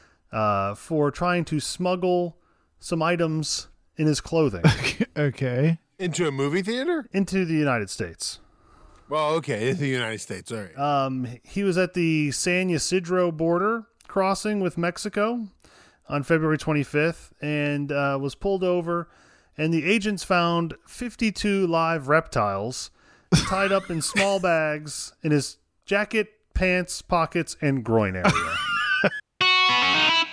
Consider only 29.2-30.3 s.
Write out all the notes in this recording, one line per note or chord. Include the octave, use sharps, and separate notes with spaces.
F#4
B3
C#4
D#4
E4